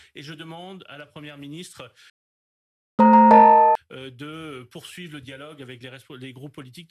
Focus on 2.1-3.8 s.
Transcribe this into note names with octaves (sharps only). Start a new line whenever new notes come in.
A3 C5 A#5
A#5
A#4 D#5 A5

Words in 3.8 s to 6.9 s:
euh, de poursuivre le dialogue avec les, groupes politiques.